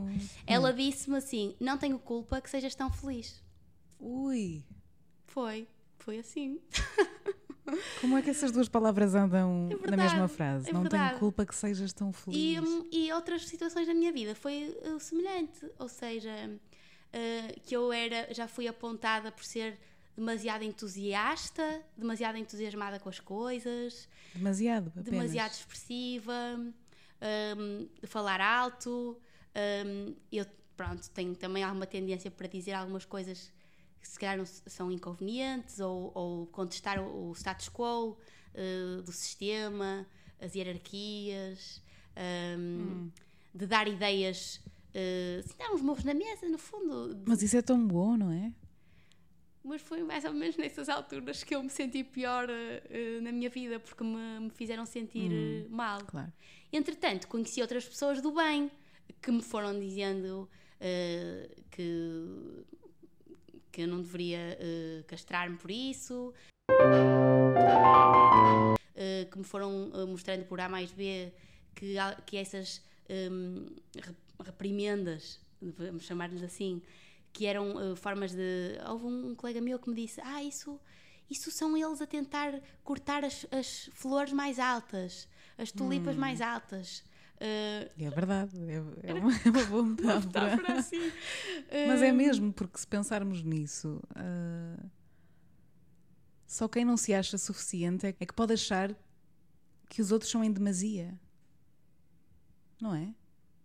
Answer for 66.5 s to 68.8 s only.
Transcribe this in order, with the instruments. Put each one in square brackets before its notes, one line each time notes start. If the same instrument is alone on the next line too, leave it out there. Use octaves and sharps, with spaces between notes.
[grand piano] C5
[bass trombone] C3 [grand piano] D5
[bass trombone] B2 [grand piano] F5
[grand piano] G5
A5
C6
D6
C6
[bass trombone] A2 [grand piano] B5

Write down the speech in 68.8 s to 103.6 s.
eh, que me foram eh, mostrando por A mais B que, que essas hum, re- reprimendas, vamos chamar-lhes assim, que eram eh, formas de. Houve um, um colega meu que me disse: Ah, isso. Isso são eles a tentar cortar as, as flores mais altas, as tulipas mais altas. Eh, É verdade, é, é uma, é uma boa metáfora. metáfora assim. Mas é Hum, mesmo, porque se pensarmos nisso, ah, só quem não se acha suficiente é que pode achar que os outros são em demasia. Não é?